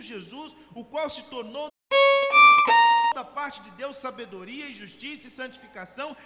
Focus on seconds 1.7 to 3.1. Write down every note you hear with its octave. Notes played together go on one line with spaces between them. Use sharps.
C#5
D6
A#5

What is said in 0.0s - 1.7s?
Jesus, o qual se tornou